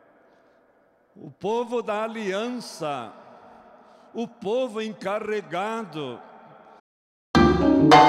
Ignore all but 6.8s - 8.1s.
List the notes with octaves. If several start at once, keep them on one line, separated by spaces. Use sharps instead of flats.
D2 F3 G4
F#4
C#4 D#4 D#5
D3 D#3
D5 D#5 F#5 A5 C6 C7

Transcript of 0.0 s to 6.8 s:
o povo da aliança, o povo encarregado